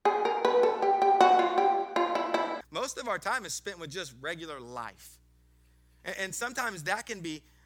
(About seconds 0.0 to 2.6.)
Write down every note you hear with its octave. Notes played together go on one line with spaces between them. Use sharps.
G#4
A#4
B4
A4
G4
G4
F#4
F4
G4
F4
E4
E4